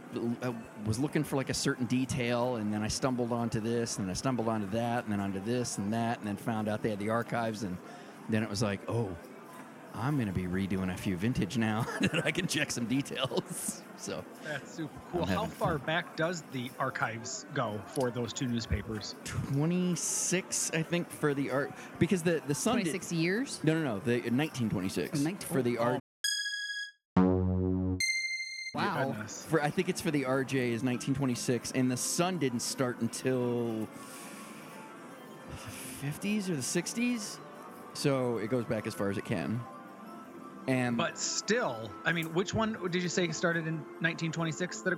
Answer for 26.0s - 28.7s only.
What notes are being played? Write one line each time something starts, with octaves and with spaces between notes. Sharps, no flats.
G#6
F#2
C7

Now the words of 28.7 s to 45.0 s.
wow. Goodness. For I think it's for the RJ is 1926, and the Sun didn't start until the 50s or the 60s. So it goes back as far as it can. And But still, I mean, which one did you say started in 1926 that it